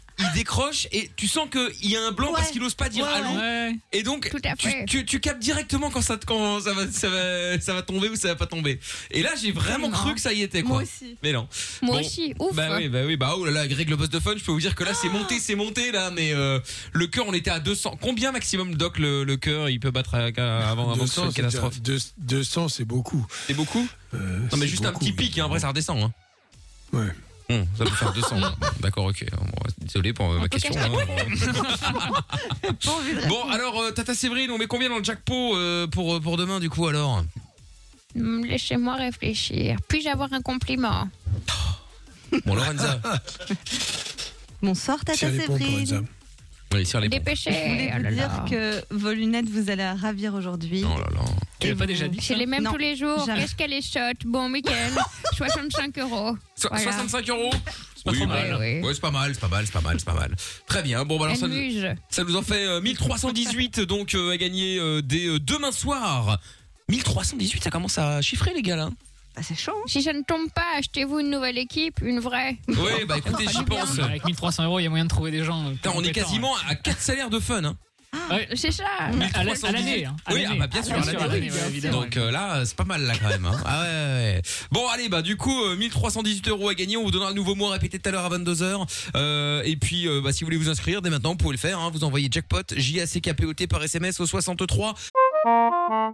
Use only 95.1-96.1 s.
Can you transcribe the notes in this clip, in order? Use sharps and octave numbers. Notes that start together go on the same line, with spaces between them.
C5
D#5
A#3
F4
A3